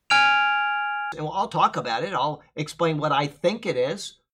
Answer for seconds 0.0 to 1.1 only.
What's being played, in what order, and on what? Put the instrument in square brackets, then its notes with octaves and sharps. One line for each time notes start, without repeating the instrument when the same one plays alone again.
[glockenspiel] G#5 F6 G#6 D7 F7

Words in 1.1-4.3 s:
And well, I'll talk about it. I'll explain what I think it is.